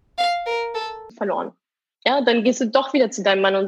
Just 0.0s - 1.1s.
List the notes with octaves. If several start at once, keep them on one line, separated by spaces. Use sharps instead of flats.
F5
A#4
A4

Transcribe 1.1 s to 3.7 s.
verloren. Ja, dann gehst du doch wieder zu deinem Mann und